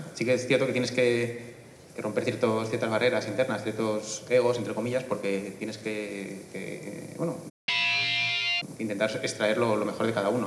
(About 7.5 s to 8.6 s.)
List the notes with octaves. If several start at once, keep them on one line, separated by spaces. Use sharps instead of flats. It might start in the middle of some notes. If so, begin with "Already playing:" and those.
F5 B5